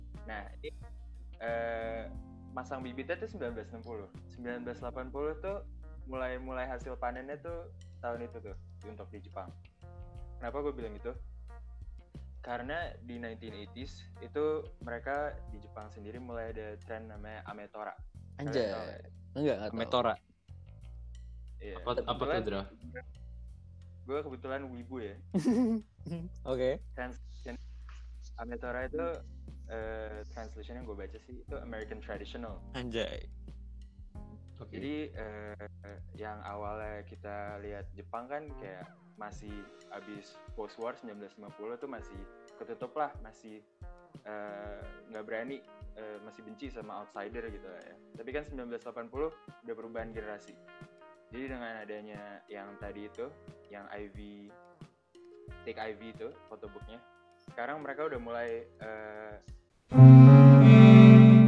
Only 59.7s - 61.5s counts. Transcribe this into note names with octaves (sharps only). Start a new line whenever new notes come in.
C3 A#3 C4
C#3
C3 G3 A3